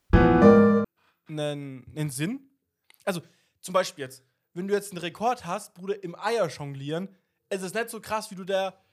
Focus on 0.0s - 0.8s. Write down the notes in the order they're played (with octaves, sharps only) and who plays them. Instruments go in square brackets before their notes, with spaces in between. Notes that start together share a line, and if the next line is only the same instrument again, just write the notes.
[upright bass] A2 [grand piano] E3 F3 B3
[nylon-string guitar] G#3 G5 [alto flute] A#4 [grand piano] D5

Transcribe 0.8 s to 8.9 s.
einen, einen Sinn? Also, zum Beispiel jetzt, wenn du jetzt einen Rekord hast, Bruder, im Eier jonglieren, es ist nicht so krass, wie du der,